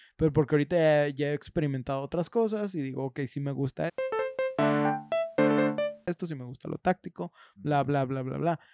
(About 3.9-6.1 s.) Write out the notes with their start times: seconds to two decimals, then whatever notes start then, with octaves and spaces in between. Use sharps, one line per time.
3.98 C5
4.12 A4
4.19 C5
4.39 C5
4.58 D3 A3 D4 E5
4.85 G5
5.12 E5
5.38 D3 A3 D4 C5
5.50 A4
5.58 C5
5.78 D5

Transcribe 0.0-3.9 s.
pero porque ahorita ya, ya he experimentado otras cosas y digo, ok, sí me gusta